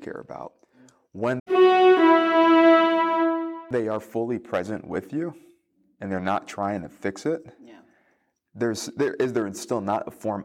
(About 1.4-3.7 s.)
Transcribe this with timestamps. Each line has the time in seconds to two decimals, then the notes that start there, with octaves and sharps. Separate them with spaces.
1.51 F#4
2.03 E4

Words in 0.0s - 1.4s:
care about, mm. when